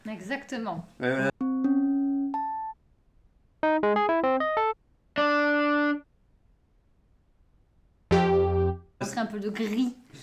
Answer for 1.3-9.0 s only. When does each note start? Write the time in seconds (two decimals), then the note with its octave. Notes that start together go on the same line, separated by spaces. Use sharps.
1.41 C4
1.64 C#4
2.34 A5
3.63 D#4
3.83 G#3
3.96 G#4
4.09 E4
4.23 C4
4.40 D#5
4.57 A4
5.18 D4
8.11 F2 G4